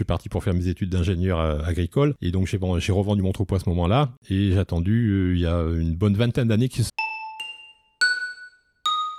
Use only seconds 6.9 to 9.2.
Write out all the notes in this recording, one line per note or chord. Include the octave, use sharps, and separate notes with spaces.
A5
F7
F#6
D#6